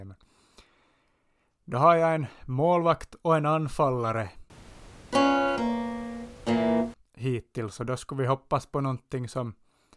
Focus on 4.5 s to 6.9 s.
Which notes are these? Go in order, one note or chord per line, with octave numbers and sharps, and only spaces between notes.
C#4 F4 B4
A#3
A#2 E3 A#3